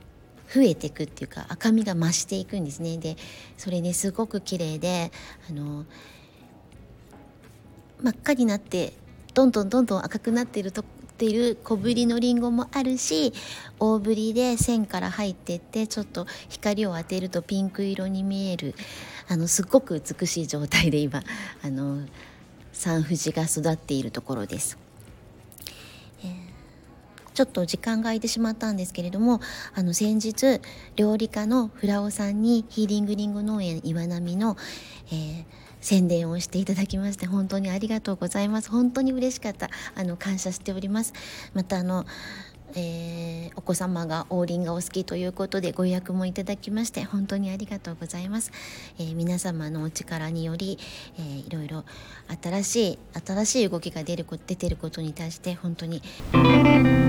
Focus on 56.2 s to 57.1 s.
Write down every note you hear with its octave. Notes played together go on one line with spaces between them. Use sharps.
E2 C3 E3 C5
C4 B4
D4
D4
C4
C4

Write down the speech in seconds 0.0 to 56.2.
増えていくっていうか赤みが増していくんですね。でそれねすごく綺麗であの真っ赤になってどんどんどんどん赤くなっているとっている小ぶりのりんごもあるし大ぶりで線から入ってってちょっと光を当てるとピンク色に見えるあのすっごく美しい状態で今あの産婦人が育っているところです。ちょっと時間が空いてしまったんですけれどもあの先日料理家のフラオさんにヒーリングリンゴ農園岩波の、えー宣伝をしていただきまして本当にありがとうございます。本当に嬉しかった。あの感謝しております。またあのえー、お子様が王林がお好きということでご予約もいただきまして本当にありがとうございます、えー、皆様のお力により、えー、いろいろ新しい新しい動きが出る出てることに対して本当に